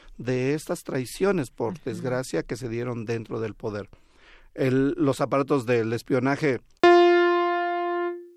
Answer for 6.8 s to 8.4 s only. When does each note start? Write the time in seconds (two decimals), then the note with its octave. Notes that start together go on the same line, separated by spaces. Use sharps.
6.83 F4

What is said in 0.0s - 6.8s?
de estas traiciones, por desgracia, que se dieron dentro del poder. El, los aparatos del espionaje